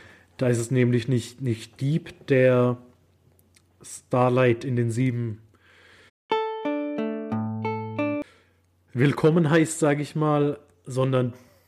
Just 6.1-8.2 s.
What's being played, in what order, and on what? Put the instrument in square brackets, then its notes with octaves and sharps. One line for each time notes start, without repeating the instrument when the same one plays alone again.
[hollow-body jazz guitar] A4
D4
A3
A2
A4
D4